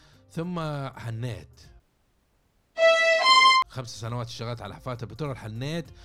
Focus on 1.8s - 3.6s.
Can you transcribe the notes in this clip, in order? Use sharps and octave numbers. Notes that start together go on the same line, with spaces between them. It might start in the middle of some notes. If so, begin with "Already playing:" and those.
E5
C6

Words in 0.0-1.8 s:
ثم حنيت.